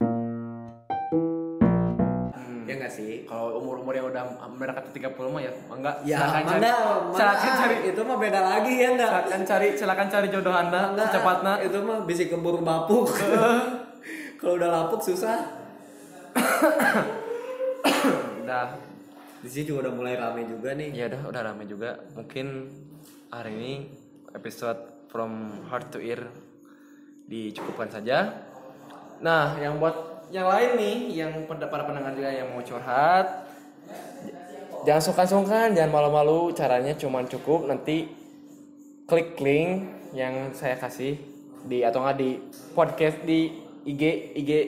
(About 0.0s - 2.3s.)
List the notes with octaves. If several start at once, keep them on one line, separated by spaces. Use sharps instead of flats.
A#2
G5
E3
A#1
B1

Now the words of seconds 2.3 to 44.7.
Hmm. Ya gak sih? kalau umur-umur yang udah mendekati 30 mah ya enggak Ya silakan mana, cari mana, silakan cari itu mah beda lagi ya enggak? silakan cari silakan cari jodoh anda Enggak, secepatnya Itu mah bisa keburu bapuk. kalau udah lapuk susah. udah Di sini juga udah mulai rame juga nih. ya udah udah rame juga mungkin hari ini episode from heart to ear dicukupkan saja. Nah yang buat yang lain nih yang para pendengar juga yang mau curhat jangan sungkan-sungkan jangan malu-malu caranya cuman cukup. Nanti klik link yang saya kasih di atau nggak di podcast di IG IG